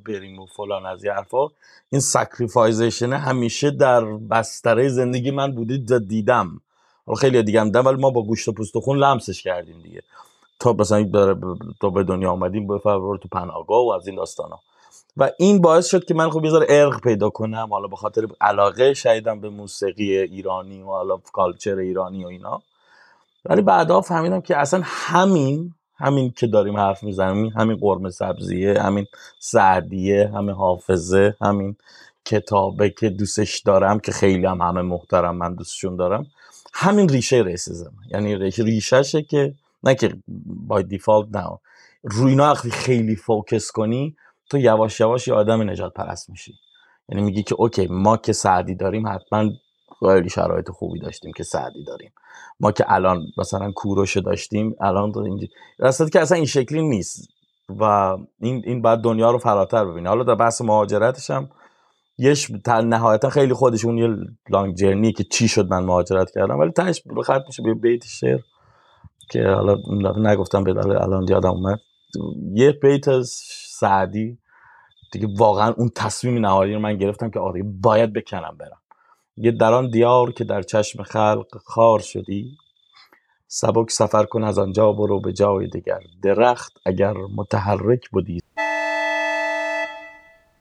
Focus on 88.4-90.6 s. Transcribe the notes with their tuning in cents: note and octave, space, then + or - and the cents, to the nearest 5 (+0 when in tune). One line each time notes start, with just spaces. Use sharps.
D#4 -30 E5 +0 A5 -15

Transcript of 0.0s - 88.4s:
بریم و فلان از حرفا این sacrifization همیشه در بستره زندگی من بوده دیدم. خیلی دیگه هم ولی ما با گوشت و پوست و خون لمسش کردیم دیگه. تا مثلا تا به دنیا آمدیم به تو پناهگاه و از این داستانا. و این باعث شد که من خب یه عرق پیدا کنم حالا به خاطر علاقه شایدم به موسیقی ایرانی و حالا culture ایرانی و اینا. ولی بعدا فهمیدم که اصلا همین همین که داریم حرف می‌زنیم همین قرمه سبزیه همین سعدیه همین حافظه همین کتابه که دوستش دارم که خیلی هم همه محترمن من دوستشون دارم. همین ریشه racism. یعنی ریشهشه که نه که by default نه. روی اینا خیلی focus کنی تو یواش یواش یه آدم نژاد پرست میشی. یعنی میگی که okay ما که سعدی داریم حتما خیلی شرایط خوبی داشتیم که سعدی داریم. ما که الان مثلا کوروش داشتیم الان تو اینجا. راست که اصلا این شکلی نیست. و این این بعد دنیا رو فراتر ببینه. حالا در بحث مهاجرتش هم یش نهایتا خیلی خودشون یه لانگ جرنی که چی شد من مهاجرت کردم ولی تهش ختم میشه به بیت شعر که حالا نگفتم به الان یادم اومد. یه بیت از سعدی. دیگه واقعا اون تصمیم نهایی رو من گرفتم که آره باید بکنم برم. یه در آن دیار که در چشم خلق خار شدی. سبک سفر کن از آنجا برو به جای دیگر درخت اگر متحرک بودی